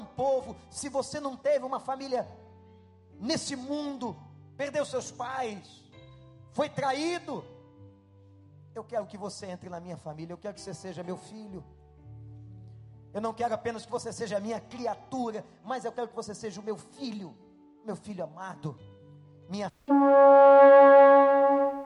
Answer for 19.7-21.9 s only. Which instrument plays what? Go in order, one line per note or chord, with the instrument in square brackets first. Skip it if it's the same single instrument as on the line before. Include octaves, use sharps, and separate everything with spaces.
[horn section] C#4